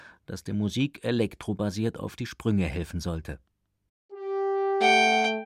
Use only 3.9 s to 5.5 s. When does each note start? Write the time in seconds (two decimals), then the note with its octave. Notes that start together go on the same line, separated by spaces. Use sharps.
4.13 G4
4.81 A3 F#5 G5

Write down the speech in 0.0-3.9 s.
das der Musik elektrobasiert auf die Sprünge helfen sollte.